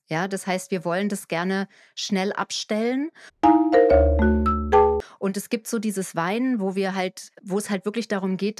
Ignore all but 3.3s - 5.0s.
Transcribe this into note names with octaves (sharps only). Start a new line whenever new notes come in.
D#4 E4 F5 G#5 A#5
A#4 C5 F5
D2 C#5 E5
A3 F#4
E6
G#4 B4 G5 A5 D6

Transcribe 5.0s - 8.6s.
Und es gibt so dieses Weinen, wo wir halt, wo es halt wirklich darum geht,